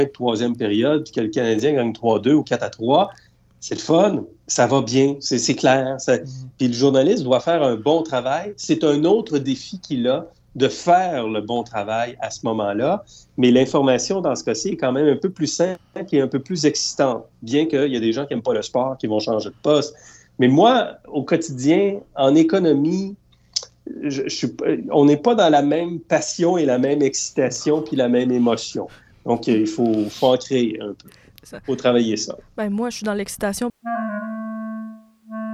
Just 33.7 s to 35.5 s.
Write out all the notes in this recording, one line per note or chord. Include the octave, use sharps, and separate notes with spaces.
A#3
A3
G#3
A3
A3